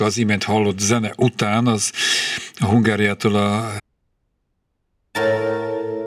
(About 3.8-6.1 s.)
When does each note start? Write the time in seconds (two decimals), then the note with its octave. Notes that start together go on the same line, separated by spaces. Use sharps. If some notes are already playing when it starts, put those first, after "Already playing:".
5.15 A2 A#4 A5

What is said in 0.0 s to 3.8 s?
az imént hallott zene után, az a Hungáriától a